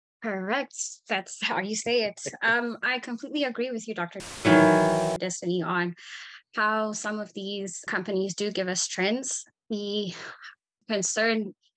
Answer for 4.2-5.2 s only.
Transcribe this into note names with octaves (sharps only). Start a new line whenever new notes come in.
D#3 E3 F#3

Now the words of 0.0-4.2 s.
Correct. That's how you say it. Um, I completely agree with you, Dr.